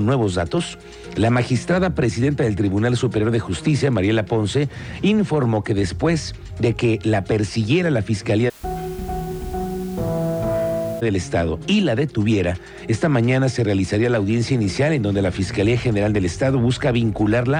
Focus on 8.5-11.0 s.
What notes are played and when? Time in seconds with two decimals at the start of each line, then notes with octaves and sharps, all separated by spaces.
8.63 E3 F#4
8.98 F#3
9.08 E3 F#4
9.31 D3
9.42 E3
9.52 F#3 F#4
9.97 A2 E3
10.42 A2 E4